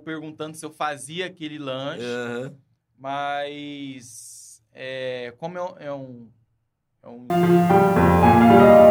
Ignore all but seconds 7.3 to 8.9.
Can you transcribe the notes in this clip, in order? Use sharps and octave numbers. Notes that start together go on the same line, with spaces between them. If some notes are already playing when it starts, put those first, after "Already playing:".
Already playing: F3 F5
F3
G3 G5
F2
A#2 G#5
F5
G3
D#5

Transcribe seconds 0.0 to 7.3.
perguntando se eu fazia aquele lanche. Aham. Mas é, como é, um- é um, é um